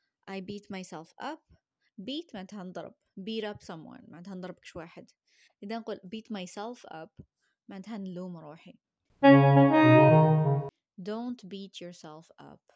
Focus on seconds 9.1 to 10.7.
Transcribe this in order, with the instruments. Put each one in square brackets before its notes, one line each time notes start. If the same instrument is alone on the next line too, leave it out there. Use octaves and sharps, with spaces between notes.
[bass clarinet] C#3 [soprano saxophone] C#4
[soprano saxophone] C#4
D#4
[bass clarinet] B2
C#3
D#3
C#3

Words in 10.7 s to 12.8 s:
Don't beat yourself up.